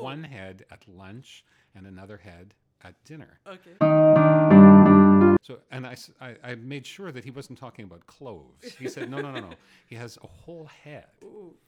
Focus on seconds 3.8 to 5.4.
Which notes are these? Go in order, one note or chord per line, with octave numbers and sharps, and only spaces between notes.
D#3 D#4
D#3 D4
G2 D4
G2 D4
F4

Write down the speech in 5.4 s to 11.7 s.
So, and I I made sure that he wasn't talking about cloves. He said, "No, no, no, no. He has a whole head."